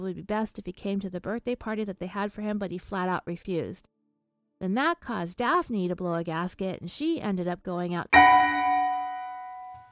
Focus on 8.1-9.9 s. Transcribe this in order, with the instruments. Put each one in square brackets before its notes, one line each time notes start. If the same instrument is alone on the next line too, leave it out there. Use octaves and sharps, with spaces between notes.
[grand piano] F#5 B5 A#6 D7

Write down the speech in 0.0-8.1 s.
would be best if he came to the birthday party that they had for him, but he flat out refused. Then that caused Daphne to blow a gasket, and she ended up going out